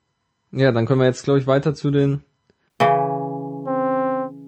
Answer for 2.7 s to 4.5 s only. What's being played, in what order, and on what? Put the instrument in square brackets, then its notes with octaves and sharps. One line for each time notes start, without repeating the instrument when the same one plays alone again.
[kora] C#3 E3
[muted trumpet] C4